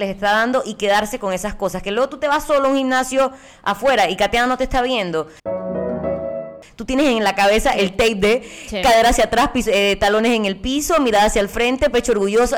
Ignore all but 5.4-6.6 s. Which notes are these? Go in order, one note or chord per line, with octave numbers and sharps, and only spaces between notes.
F#3 C#5 E5
D#2
B4 D#5
D#2
C#5 E5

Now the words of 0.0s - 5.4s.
les está dando y quedarse con esas cosas. Que luego tú te vas solo a un gimnasio afuera y Katia no te está viendo.